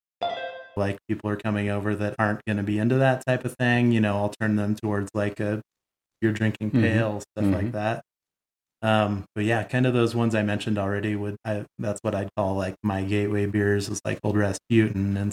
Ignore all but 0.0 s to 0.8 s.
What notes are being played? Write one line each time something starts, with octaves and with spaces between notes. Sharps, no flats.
F5
E5
C5